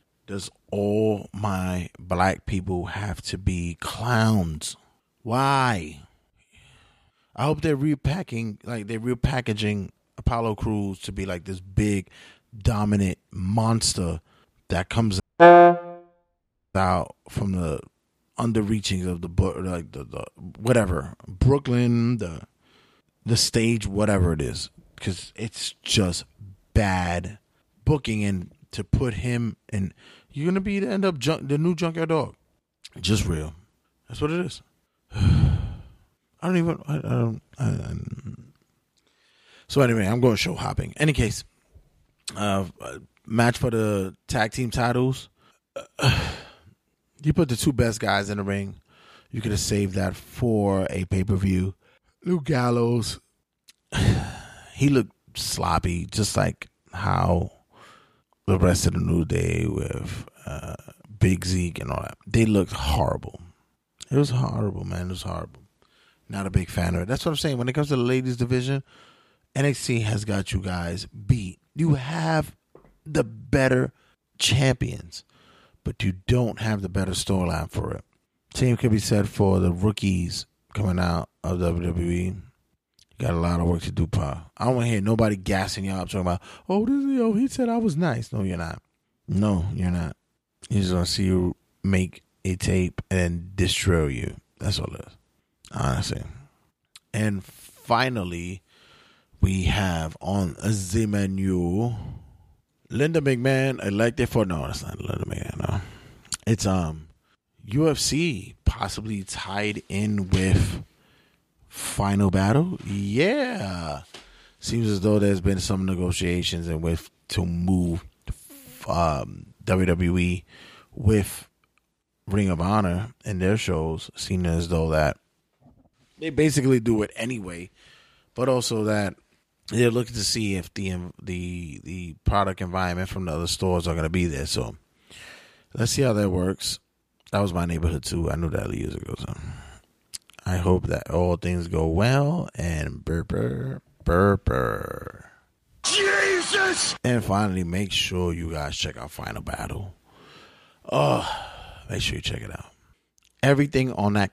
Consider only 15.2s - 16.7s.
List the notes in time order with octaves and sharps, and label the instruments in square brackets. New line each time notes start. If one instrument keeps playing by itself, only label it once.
[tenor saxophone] F3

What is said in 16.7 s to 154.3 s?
out from the underreachings of the book, like the, the whatever Brooklyn, the the stage, whatever it is, because it's just bad booking and to put him in. You're gonna be the end up junk, the new junkyard dog. Just real. That's what it is. I don't even. I, I don't. I, I, so anyway, I'm going show hopping. Any case, uh, match for the tag team titles. Uh, you put the two best guys in the ring. You could have saved that for a pay per view. Luke Gallows, he looked sloppy, just like how the rest of the New Day with uh, Big Zeke and all that. They looked horrible. It was horrible, man. It was horrible. Not a big fan of it. That's what I'm saying. When it comes to the ladies division, NXT has got you guys beat. You have the better champions, but you don't have the better storyline for it. Same could be said for the rookies coming out of WWE. Got a lot of work to do, Pa. I don't want to hear nobody gassing y'all up talking about, oh, this is, oh, he said I was nice. No, you're not. No, you're not. You're just gonna see you make a tape and destroy you. That's all it is. Honestly. And finally, we have on the menu Linda McMahon elected for no, it's not Linda McMahon. No, it's um UFC possibly tied in with Final Battle. Yeah, seems as though there's been some negotiations and with to move um, WWE with Ring of Honor in their shows, seeing as though that they basically do it anyway, but also that they're looking to see if the the the product environment from the other stores are going to be there. So let's see how that works. That was my neighborhood too. I knew that years ago. So I hope that all things go well and burper burper. Jesus! And finally, make sure you guys check out Final Battle. Oh, make sure you check it out. Everything on that